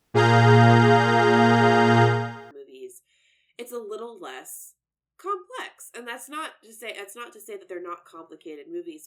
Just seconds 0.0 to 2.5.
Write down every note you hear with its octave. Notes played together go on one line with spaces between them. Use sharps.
A#2 G#4 F5 A#5 G6